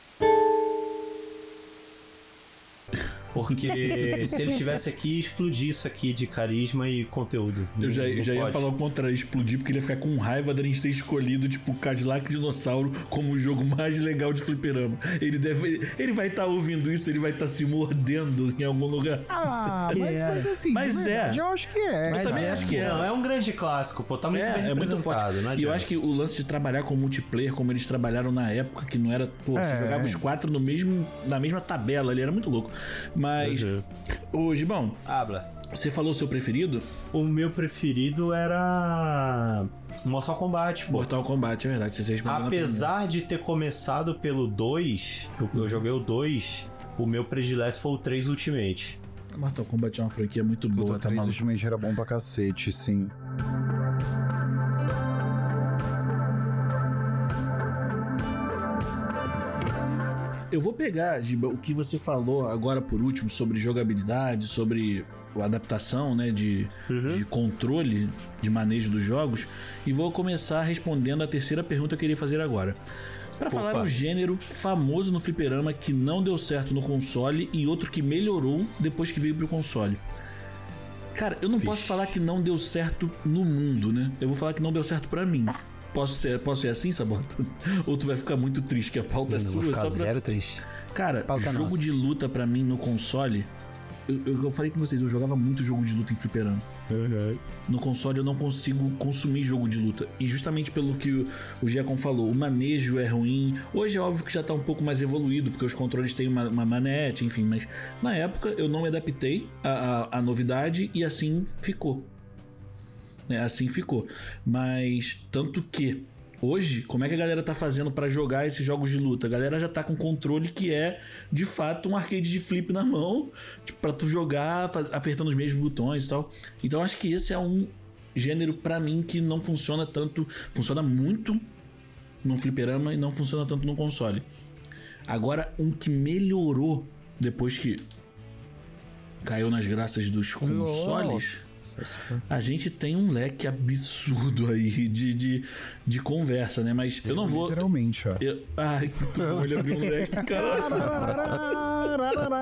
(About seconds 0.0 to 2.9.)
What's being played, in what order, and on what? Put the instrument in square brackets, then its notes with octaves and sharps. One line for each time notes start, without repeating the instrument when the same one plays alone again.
[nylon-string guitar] D#4 G#4 A4